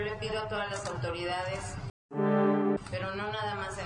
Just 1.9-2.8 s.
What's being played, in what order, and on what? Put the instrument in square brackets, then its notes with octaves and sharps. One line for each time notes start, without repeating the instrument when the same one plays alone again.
[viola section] D3 G#3 G4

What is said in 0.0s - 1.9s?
le pido a todas las autoridades,